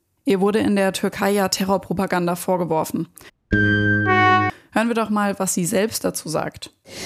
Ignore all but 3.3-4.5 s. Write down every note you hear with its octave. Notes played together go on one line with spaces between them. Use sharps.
G#2 G6
F#4